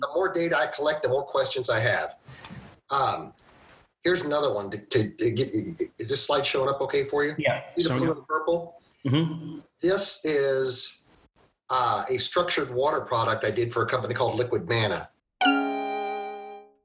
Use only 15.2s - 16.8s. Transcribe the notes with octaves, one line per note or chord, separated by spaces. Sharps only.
G#3 C#4 E5 F#5 G5 A#5 F6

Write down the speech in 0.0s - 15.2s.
The more data I collect, the more questions I have. Um, here's another one. To, to, to get, is this slide showing up okay for you? Yeah. See the blue and purple? Mhm. This is uh, a structured water product I did for a company called Liquid Mana.